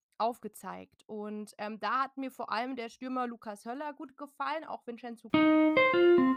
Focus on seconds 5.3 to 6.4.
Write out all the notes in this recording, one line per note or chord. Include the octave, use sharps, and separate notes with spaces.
D#4
C5
F4
C4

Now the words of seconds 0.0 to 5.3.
aufgezeigt. Und, ähm, da hat mir vor allem der Stürmer Lukas Höller gut gefallen, auch Vincenzo